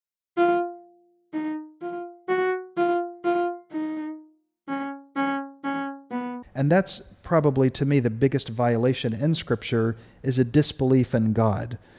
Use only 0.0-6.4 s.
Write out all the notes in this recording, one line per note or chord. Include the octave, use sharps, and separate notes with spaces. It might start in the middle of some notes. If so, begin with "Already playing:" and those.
F4
D#4
F4
F#4
F4
F4
D#4
C#4
C#4
C#4
B3